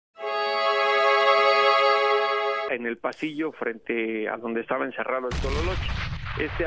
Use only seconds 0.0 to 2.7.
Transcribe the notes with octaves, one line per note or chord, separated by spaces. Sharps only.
G#4 C#5 E5